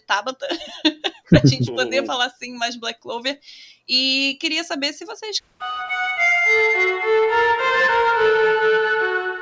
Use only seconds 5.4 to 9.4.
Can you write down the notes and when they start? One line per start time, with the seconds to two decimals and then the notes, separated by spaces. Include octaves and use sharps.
5.61 F#5 D#6
5.89 F#5 C#7
6.17 F5 C7
6.46 A4
6.75 F#4
7.03 A4
7.31 A#4 A6
7.60 C5
7.74 A6
7.88 A#4 F#6
8.01 F6
8.15 A4 F#6
8.58 A4
9.01 F#4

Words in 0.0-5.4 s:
Tabata, pra gente poder falar assim mais Black Clover. E queria saber se vocês